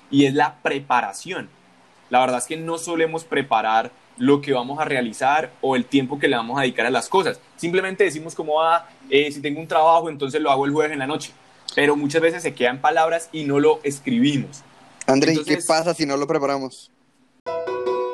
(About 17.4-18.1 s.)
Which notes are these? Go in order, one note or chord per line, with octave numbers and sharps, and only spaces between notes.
B4 E5
F#4 B4
F#4 B4